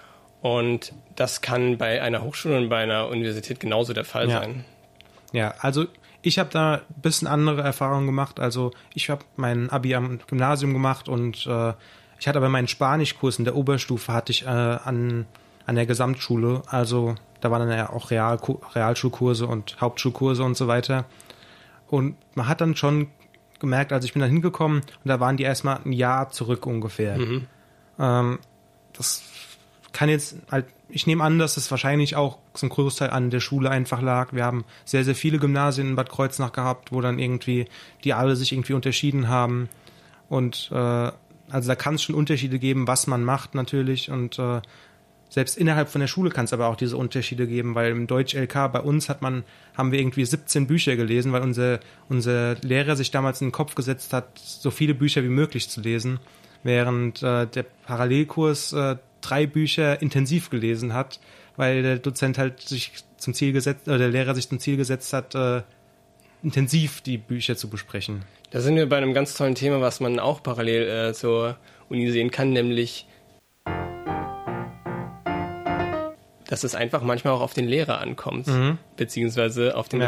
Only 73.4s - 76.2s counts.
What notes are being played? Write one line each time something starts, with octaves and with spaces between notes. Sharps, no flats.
F1 F2 D#3 F4 F5
F1 F2 D#3 G4 G5
C2 A#2 F3
C2 A#2 F3
G1 F2 D3 F3 F4 F5
G1 F2 D3 F3 F4 F5
F4 F5
D#4 D#5